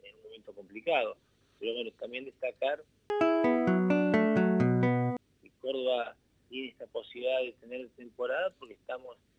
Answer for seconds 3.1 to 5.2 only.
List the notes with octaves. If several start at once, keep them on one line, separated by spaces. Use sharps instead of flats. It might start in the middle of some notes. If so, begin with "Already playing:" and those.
Already playing: G#4
E4
B3
F#3
D4
A3
F#3
B2
B3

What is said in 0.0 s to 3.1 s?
un momento complicado. Pero bueno, también destacar